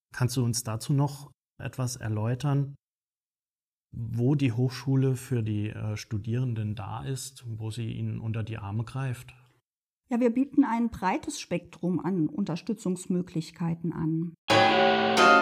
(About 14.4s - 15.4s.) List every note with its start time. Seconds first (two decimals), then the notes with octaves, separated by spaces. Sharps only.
14.50 A2 D#3 F#4 C#5 G5 G#5 B5
14.69 E4 G4 F#5
15.17 C#4 F#4 A4 C5 D#5 F5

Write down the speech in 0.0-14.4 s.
Kannst du uns dazu noch etwas erläutern? Wo die Hochschule für die äh, Studierenden da ist, wo sie ihnen unter die Arme greift? Ja, wir bieten ein breites Spektrum an Unterstützungsmöglichkeiten an.